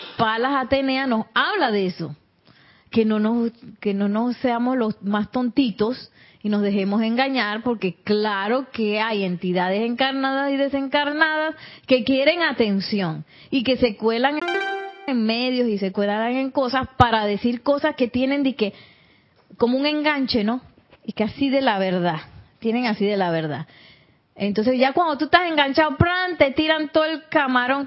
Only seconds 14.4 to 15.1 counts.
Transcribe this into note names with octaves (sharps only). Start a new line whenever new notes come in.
F4
G5
G4
G5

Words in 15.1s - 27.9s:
en medios y se cuelan en cosas para decir cosas que tienen de que como un enganche, ¿no? Y que así de la verdad, tienen así de la verdad. Entonces ya cuando tú estás enganchado, ¡pran! te tiran todo el camarón